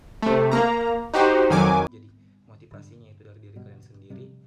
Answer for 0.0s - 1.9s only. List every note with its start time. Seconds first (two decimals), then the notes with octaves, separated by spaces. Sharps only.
0.22 C3 A3
0.52 A#3 A#5
1.14 D#4 F#4 G4 C5
1.49 F2 D#3 F#3 G#5 D6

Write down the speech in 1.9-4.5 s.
Jadi motivasinya itu dari diri kalian sendiri